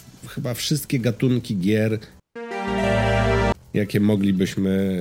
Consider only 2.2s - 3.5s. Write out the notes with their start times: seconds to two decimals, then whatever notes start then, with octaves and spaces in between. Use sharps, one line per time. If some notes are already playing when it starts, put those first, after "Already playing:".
2.35 A#3
2.51 G3 G4
2.67 A#1 A#4
2.78 E5
2.83 A2 D5
2.99 A#3
3.06 G4
3.15 G3